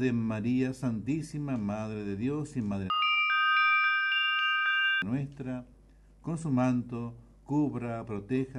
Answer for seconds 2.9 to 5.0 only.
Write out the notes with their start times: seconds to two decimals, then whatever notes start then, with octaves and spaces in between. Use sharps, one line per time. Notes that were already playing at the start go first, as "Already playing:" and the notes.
Already playing: D#6
3.02 D7
3.30 G6
3.57 D7
3.84 G6
4.12 F7
4.39 F7
4.66 G6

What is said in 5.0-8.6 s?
nuestra, con su manto, cubra, proteja,